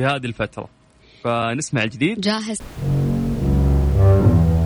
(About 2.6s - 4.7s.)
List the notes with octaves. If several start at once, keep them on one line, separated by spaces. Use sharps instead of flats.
F#1
C#2 F#2
G2
E2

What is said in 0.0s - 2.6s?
هذه الفترة. فنسمع الجديد. جاهز